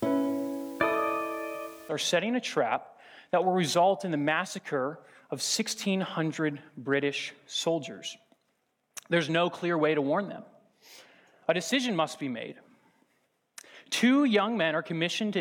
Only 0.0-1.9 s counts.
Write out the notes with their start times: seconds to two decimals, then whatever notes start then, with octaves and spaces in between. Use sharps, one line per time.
0.02 C#4 E4 B4
0.81 E4 A4 D5 D#5 D#6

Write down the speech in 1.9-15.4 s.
are setting a trap that will result in the massacre of 1,600 British soldiers. There's no clear way to warn them. A decision must be made. Two young men are commissioned to